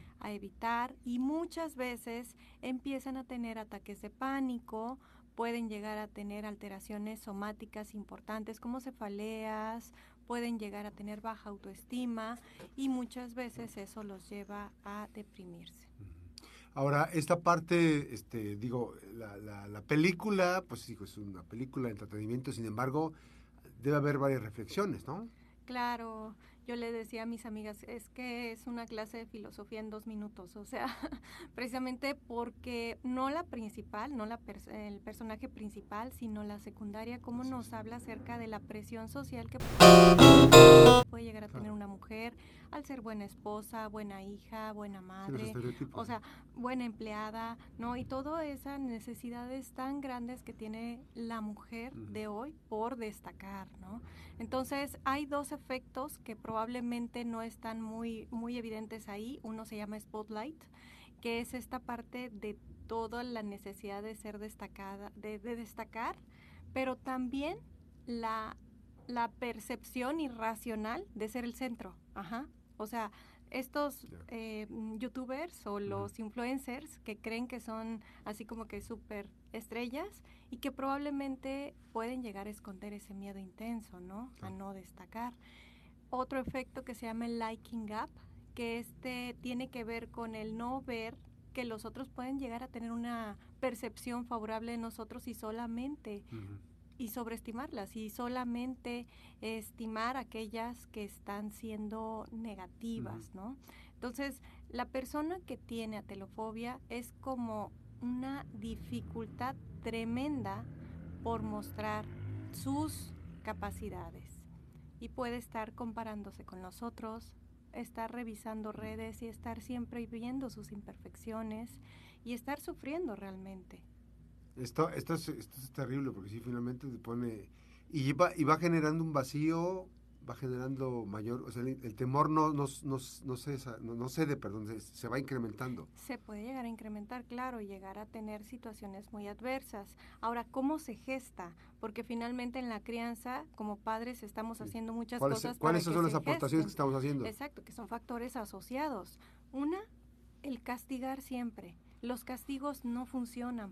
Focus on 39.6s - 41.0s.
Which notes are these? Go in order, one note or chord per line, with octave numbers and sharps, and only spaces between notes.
F3 F#4 G4 D5 D#5
E2 C3 C#4 E5
C3 D#3 F4 A5 D#6
B3